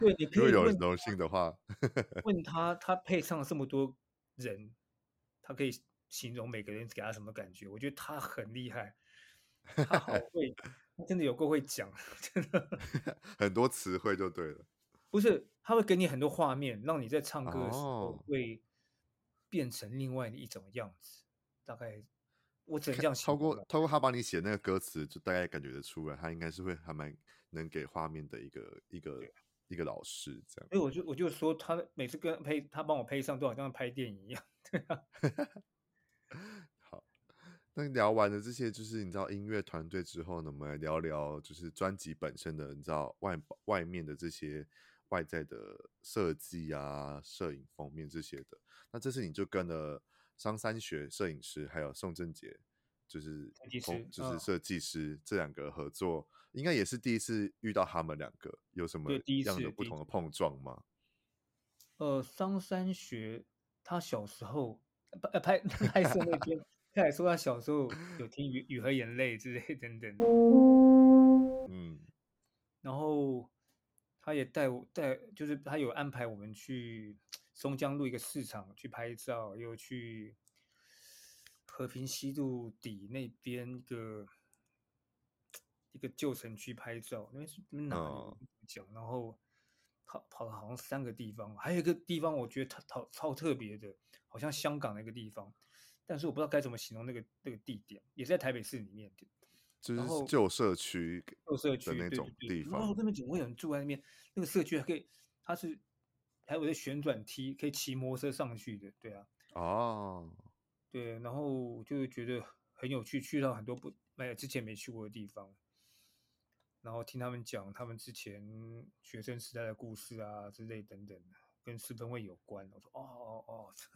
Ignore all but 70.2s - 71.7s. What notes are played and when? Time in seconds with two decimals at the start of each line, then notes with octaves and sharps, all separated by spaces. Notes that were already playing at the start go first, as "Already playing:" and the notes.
Already playing: A#3
70.50 C4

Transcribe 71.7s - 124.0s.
嗯，然后他也带我带，就是他有安排我们去松江路一个市场去拍照，又去和平西路底那边一个一个旧城区拍照，那边是哪里讲？哦、然后跑跑了好像三个地方，还有一个地方我觉得超超超特别的，好像香港的一个地方，但是我不知道该怎么形容那个那个地点，也是在台北市里面的，就是旧社区旧社区的那种地方。然后那边怎么会有人住在那边？那个社区还可以，它是还有个旋转梯，可以骑摩托车上去的，对啊。哦。对，然后就觉得很有趣，去到很多不没有之前没去过的地方，然后听他们讲他们之前学生时代的故事啊之类等等，跟四分卫有关。我说哦哦哦，